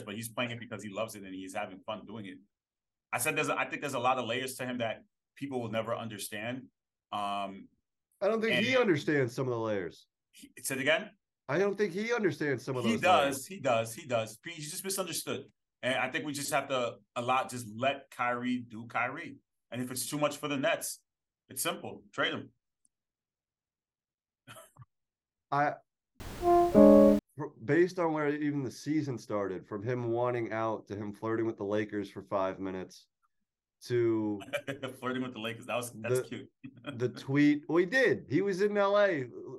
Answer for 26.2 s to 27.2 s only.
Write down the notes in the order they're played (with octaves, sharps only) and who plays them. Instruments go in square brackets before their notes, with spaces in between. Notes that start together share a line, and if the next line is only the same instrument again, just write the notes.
[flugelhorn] F4
[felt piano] G#3 D4 [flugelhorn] C#5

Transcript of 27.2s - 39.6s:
based on where even the season started, from him wanting out to him flirting with the Lakers for five minutes to flirting with the lakers that was that's The- cute the tweet. Well, he did. He was in LA